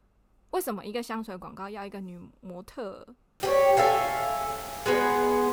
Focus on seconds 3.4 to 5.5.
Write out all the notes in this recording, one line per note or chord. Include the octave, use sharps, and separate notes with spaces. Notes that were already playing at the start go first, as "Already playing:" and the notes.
G4 G#4 C#5
A4 E5 F5 G#5
G#3 B3 G#4